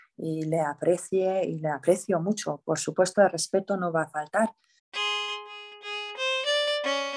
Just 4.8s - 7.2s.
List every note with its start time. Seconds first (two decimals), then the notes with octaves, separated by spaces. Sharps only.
4.93 G#4 C6
5.46 G#4
5.82 G#4
6.16 C5
6.45 D5
6.84 C#4